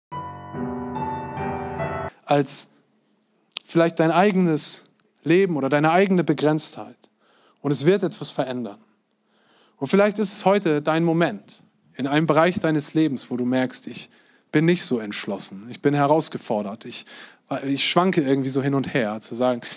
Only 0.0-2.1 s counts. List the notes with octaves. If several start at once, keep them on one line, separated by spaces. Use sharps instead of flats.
F#1 B5
E2 B2 G3
F#1 A5
E2 B2 G3 G5
F#1 E5